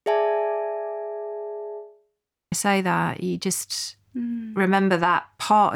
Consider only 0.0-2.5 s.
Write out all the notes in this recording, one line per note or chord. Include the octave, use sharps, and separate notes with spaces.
G#4 D5 E5 G#5 A5